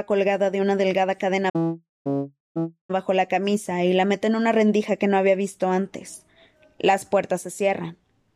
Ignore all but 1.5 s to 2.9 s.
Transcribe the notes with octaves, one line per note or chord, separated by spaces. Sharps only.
E3
C#3
E3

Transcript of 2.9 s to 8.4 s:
bajo la camisa y la mete en una rendija que no había visto antes. Las puertas se cierran.